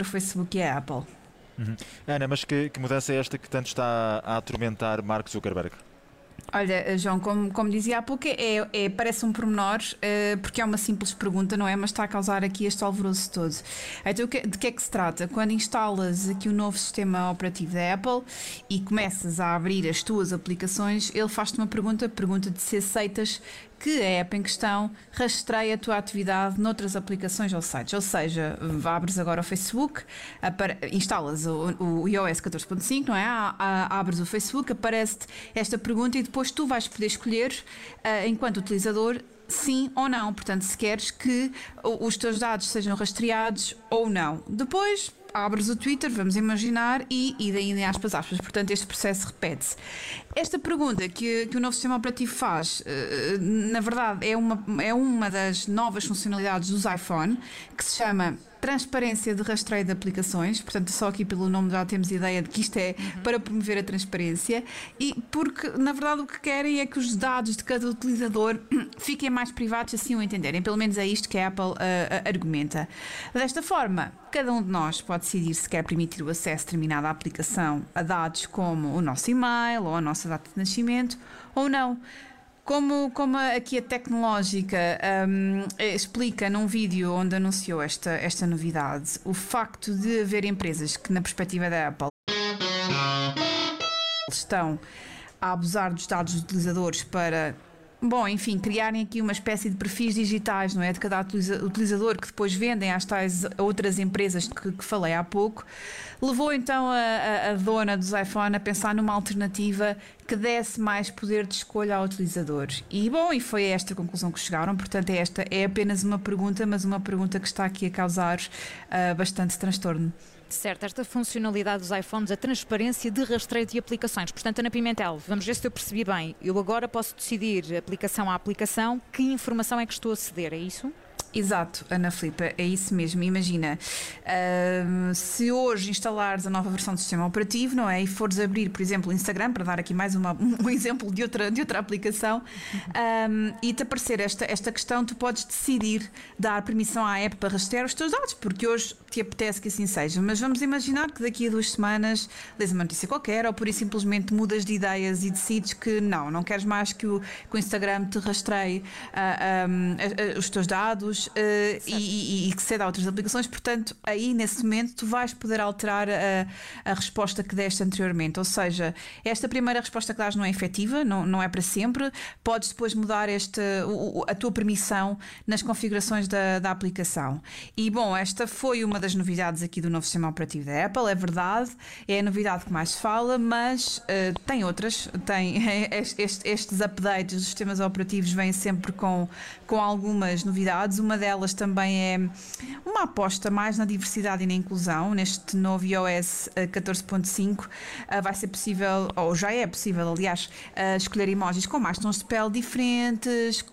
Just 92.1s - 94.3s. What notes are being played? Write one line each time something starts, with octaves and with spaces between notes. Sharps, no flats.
G#3
F#3
C#3
D#4 E5
E5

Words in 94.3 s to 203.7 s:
estão a abusar dos dados dos utilizadores para, bom, enfim, criarem aqui uma espécie de perfis digitais, não é? De cada utiliza- utilizador que depois vendem às tais outras empresas que, que falei há pouco, levou então a, a- dona dos iPhone a pensar numa alternativa que desse mais poder de escolha ao utilizador. E bom, e foi a esta conclusão que chegaram, portanto, é esta é apenas uma pergunta, mas uma pergunta que está aqui a causar ah, bastante transtorno. Certo, esta funcionalidade dos iPhones, a transparência de rastreio de aplicações. Portanto, Ana Pimentel, vamos ver se eu percebi bem. Eu agora posso decidir, aplicação a aplicação, que informação é que estou a ceder, é isso? Exato, Ana Filipe, é isso mesmo. Imagina, uh, se hoje instalares a nova versão do sistema operativo, não é? E fores abrir, por exemplo, o Instagram, para dar aqui mais uma, um exemplo de outra, de outra aplicação, um, e te aparecer esta, esta questão, tu podes decidir dar permissão à app para rastrear os teus dados, porque hoje te apetece que assim seja. Mas vamos imaginar que daqui a duas semanas lês uma notícia qualquer, ou por isso simplesmente mudas de ideias e decides que não, não queres mais que o, que o Instagram te rastreie uh, um, os teus dados uh, e, e, e, que ceda a outras aplicações. Portanto, aí nesse momento tu vais poder alterar a, a resposta que deste anteriormente. Ou seja, esta primeira resposta que dás não é efetiva, não, não é para sempre. Podes depois mudar este, a tua permissão nas configurações da, da aplicação. E bom, esta foi uma das novidades aqui do novo sistema operativo da Apple, é verdade, é a novidade que mais se fala, mas uh, tem outras, tem estes, estes updates dos sistemas operativos vêm sempre com, com algumas novidades. Uma delas também é uma aposta mais na diversidade e na inclusão. Neste novo iOS 14.5 uh, vai ser possível, ou já é possível, aliás, uh, escolher emojis com mais tons de pele diferentes,